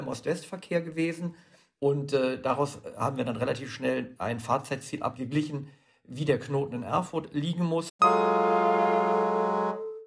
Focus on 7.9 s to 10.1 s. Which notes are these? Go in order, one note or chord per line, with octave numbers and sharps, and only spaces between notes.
F#3 G#3 F4 A4 D#6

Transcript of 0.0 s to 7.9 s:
im Ost-West-Verkehr gewesen. Und äh, daraus haben wir dann relativ schnell ein Fahrzeitziel abgeglichen, wie der Knoten in Erfurt liegen muss.